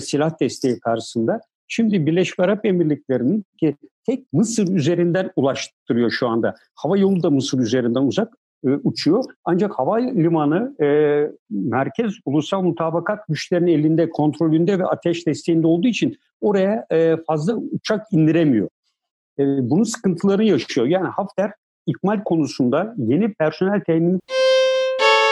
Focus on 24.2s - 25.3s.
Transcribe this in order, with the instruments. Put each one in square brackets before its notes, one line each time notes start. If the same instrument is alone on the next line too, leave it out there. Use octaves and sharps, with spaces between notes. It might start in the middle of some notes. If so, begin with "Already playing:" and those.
[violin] C5
A4 C#5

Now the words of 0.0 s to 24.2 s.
silah desteği karşısında şimdi Birleşik Arap Emirlikleri'nin ki tek Mısır üzerinden ulaştırıyor şu anda. Hava yolu da Mısır üzerinden uzak e, uçuyor. Ancak hava limanı e, merkez ulusal mutabakat güçlerinin elinde, kontrolünde ve ateş desteğinde olduğu için oraya e, fazla uçak indiremiyor. E, bunun sıkıntıları yaşıyor. Yani Hafter ikmal konusunda, yeni personel temini